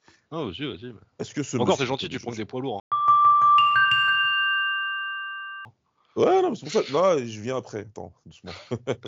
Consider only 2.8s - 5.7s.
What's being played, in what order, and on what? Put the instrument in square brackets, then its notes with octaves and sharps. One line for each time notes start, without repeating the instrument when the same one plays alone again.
[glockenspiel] D6
D6
D6
D6
F7
G6
F7
G6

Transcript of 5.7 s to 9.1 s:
Hein. Ouais, non, mais c'est pour ça. Là, je viens après. Attends, doucement.